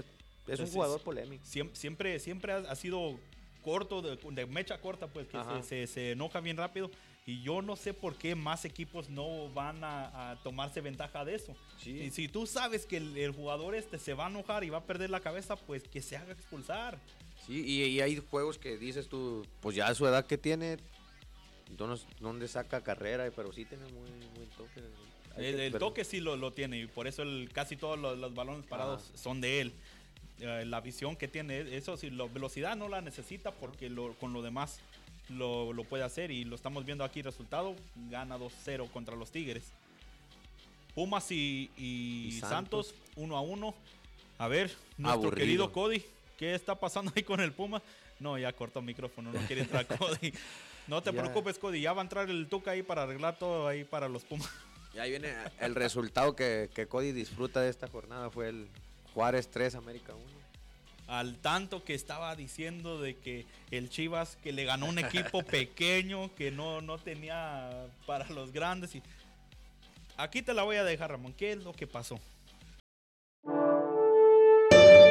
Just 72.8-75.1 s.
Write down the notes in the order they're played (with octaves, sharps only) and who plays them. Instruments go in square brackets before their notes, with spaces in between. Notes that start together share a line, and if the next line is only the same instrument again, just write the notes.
[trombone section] D3 E3 D4
A4
[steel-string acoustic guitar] D5